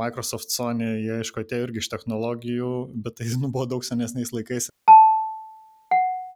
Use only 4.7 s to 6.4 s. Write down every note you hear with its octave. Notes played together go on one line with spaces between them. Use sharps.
A5
F#5